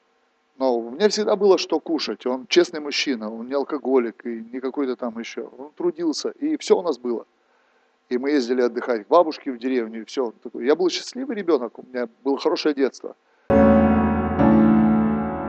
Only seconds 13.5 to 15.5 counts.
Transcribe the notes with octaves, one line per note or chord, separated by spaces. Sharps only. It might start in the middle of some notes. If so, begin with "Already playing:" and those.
Already playing: E1 D2 D3 C#4
D2 C#3 E3 D4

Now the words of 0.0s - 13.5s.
Но у меня всегда было что кушать. Он честный мужчина, он не алкоголик и не какой-то там еще. Он трудился, и все у нас было. И мы ездили отдыхать к бабушке в деревню, и все. Я был счастливый ребенок, у меня было хорошее детство.